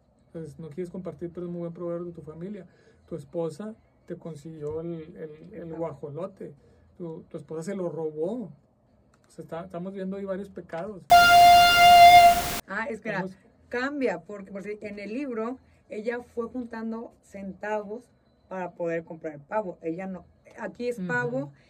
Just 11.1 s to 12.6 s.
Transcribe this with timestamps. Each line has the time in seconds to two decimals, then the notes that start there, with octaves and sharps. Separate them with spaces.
11.11 F5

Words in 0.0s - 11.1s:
Entonces, no quieres compartir, pero es un buen proveedor de tu familia. Tu esposa te consiguió el, el, el guajolote, tu, tu, esposa se lo robó. Está, estamos viendo ahí varios pecados.